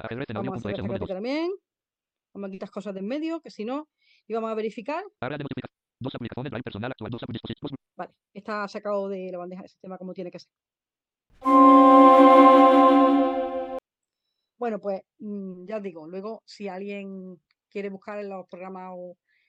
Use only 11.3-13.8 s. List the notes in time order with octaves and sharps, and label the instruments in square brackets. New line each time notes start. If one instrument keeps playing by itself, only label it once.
[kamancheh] C4 F4 [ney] C#4 [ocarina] C6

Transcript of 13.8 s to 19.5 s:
Bueno, pues mm, ya os digo, luego si alguien quiere buscar en los programas o-